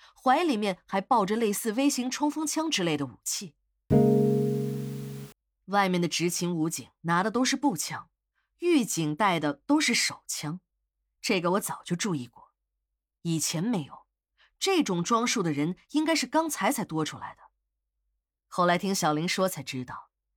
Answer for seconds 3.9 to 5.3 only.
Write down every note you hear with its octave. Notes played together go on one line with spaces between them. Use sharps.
C#3 G#3 A#3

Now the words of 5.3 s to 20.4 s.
外面的执勤武警拿的都是步枪，狱警带的都是手枪。这个我早就注意过，以前没有。这种装束的人应该是刚才才多出来的。后来听小林说才知道，